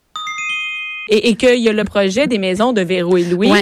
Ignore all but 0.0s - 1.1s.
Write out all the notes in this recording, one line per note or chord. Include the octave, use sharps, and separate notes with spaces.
D#6
C7
D#7
G7